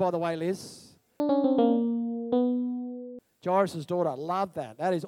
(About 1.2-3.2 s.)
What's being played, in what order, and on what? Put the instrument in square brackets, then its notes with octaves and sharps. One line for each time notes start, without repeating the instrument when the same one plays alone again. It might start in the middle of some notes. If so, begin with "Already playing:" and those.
Already playing: [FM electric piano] D4
C#4
C4
A#3
B3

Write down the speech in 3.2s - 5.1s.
Jairus' daughter. Love that. That is